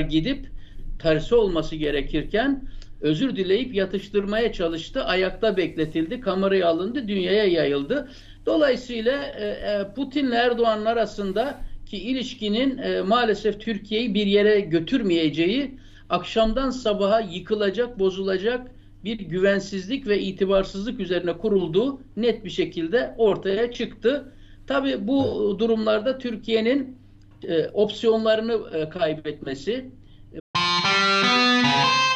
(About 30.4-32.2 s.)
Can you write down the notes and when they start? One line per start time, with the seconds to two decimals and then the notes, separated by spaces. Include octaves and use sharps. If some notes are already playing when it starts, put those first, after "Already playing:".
30.55 F3
30.85 G3
31.24 B3
31.64 C#3
31.84 C5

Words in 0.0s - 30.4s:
gidip tersi olması gerekirken özür dileyip yatıştırmaya çalıştı. Ayakta bekletildi, kameraya alındı, dünyaya yayıldı. Dolayısıyla e, e Putin ile Erdoğan arasında ki ilişkinin e, maalesef Türkiye'yi bir yere götürmeyeceği, akşamdan sabaha yıkılacak, bozulacak bir güvensizlik ve itibarsızlık üzerine kurulduğu net bir şekilde ortaya çıktı. Tabi bu durumlarda Türkiye'nin e, opsiyonlarını e, kaybetmesi, e,